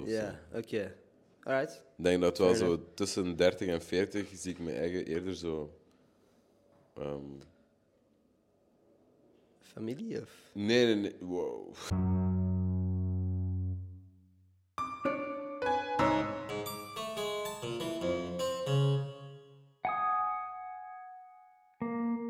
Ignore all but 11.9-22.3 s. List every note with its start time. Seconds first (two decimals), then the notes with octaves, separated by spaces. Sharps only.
11.91 F#2 F#3
14.78 D6
15.05 D4 C#5 D5
15.62 B4 G#5
15.99 C2 G#2 C#5 E6
16.49 G#2
16.66 D6
16.96 A3
17.17 G#3
17.45 A5
17.63 A#2
17.80 E3
18.02 F2
18.39 C4
18.67 C#3
19.85 F#5 G#5 D#6
21.82 A#3